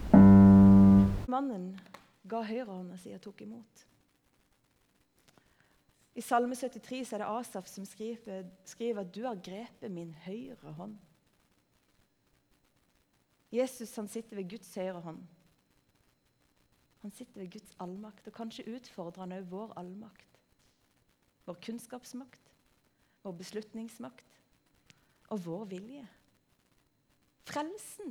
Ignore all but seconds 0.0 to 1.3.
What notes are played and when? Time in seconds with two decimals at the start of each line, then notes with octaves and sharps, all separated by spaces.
0.14 G2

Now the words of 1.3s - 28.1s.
mannen ga høyrehånda si og tok imot. I Salme 73 er det Asaf som skriver, skriver at 'du har grepet min høyre hånd'. Jesus han sitter ved Guds høyre hånd. Han sitter ved Guds allmakt, og kanskje utfordrer han òg vår allmakt. Vår kunnskapsmakt, vår beslutningsmakt og vår vilje. Frelsen